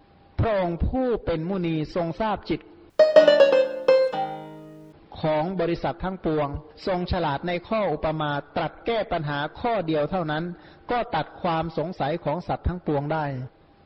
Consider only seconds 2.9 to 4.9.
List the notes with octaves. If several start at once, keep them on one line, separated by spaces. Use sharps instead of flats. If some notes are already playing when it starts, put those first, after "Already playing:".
D#5
F3 A3 D4 D#5
D5
C#5
C5
C5
D#3 G#3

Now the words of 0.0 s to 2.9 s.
พระองค์ผู้เป็นมุนีทรงทราบจิต